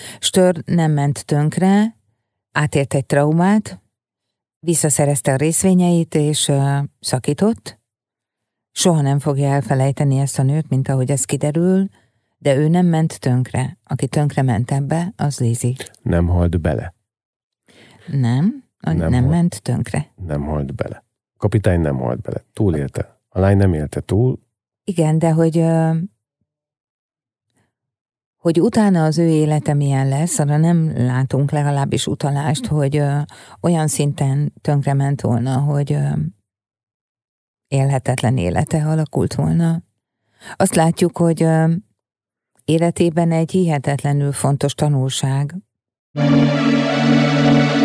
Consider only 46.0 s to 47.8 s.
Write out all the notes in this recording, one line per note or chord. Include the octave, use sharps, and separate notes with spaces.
D3 A#3 C#4 D5
E5
F#5
F#5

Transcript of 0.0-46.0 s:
Stör nem ment tönkre, átélt egy traumát, visszaszerezte a részvényeit és uh, szakított. Soha nem fogja elfelejteni ezt a nőt, mint ahogy ez kiderül, de ő nem ment tönkre. Aki tönkre ment ebbe, az Lizi. Nem halt bele. Nem, nem, nem halt, ment tönkre. Nem halt bele. Kapitány nem halt bele. Túlélte. A lány nem élte túl. Igen, de hogy Hogy utána az ő élete milyen lesz, arra nem látunk legalábbis utalást, hogy ö, olyan szinten tönkrement volna, hogy ö, élhetetlen élete alakult volna. Azt látjuk, hogy ö, életében egy hihetetlenül fontos tanulság